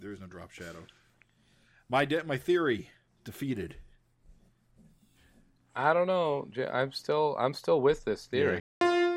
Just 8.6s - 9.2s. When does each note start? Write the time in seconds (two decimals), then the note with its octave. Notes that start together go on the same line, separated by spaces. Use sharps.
8.81 F4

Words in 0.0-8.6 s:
There is no drop shadow. My de- my theory defeated. I don't know. J- I'm still I'm still with this theory.